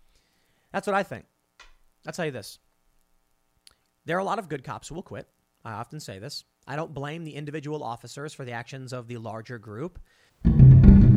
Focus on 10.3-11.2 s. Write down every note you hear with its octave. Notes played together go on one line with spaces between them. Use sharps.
D2 D#3
C3 D4
F#2
G3 D4
G#2 B2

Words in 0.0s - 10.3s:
That's what I think. I'll tell you this. There are a lot of good cops who will quit. I often say this. I don't blame the individual officers for the actions of the larger group